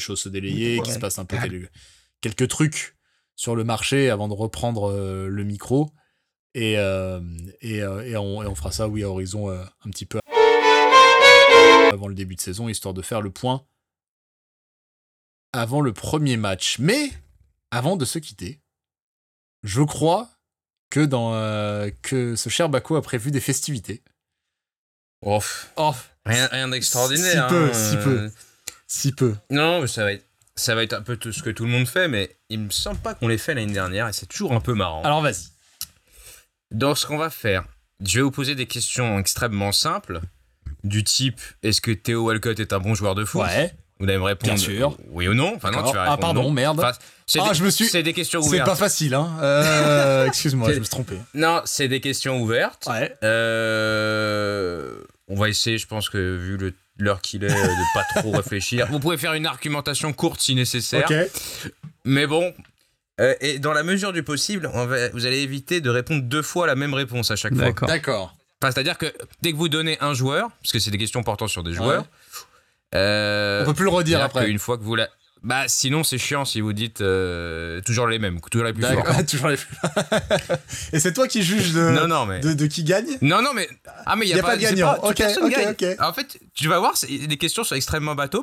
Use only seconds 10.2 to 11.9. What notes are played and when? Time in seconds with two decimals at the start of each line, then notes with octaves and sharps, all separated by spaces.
10.32 D4 F#4 A4 A#4
10.62 A4 B4
10.91 A#4 C5
11.21 B4 C#5
11.50 C#4 E4 A4 A#4 C5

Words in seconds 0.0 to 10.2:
choses se délayer, qu'il se passe un peu quelques trucs sur le marché avant de reprendre le micro. Et, euh, et, euh, et, on, et, on, fera ça, oui, à horizon euh, un petit peu